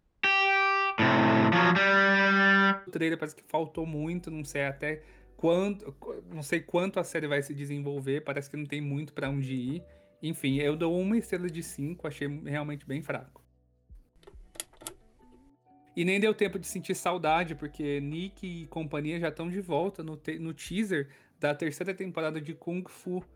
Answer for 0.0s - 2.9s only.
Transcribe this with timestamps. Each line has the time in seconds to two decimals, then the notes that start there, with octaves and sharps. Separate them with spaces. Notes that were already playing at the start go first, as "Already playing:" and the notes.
0.24 G4
0.99 A2 C3
1.53 F3 F#3
1.76 G3